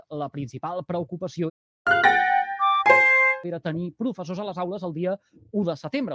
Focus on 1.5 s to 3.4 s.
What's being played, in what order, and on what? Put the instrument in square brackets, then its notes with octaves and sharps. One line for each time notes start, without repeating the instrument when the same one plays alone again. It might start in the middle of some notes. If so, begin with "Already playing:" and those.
[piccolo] F5 [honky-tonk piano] F6 F#6
[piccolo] F#5 [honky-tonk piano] G5 A6 A#6
[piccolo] D6
[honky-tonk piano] C5 G#5 [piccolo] C7